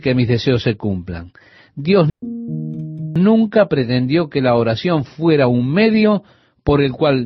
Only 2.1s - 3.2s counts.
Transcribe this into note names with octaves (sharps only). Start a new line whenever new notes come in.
A#3
D#3
D#3
D#3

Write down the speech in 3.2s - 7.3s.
nunca pretendió que la oración fuera un medio por el cual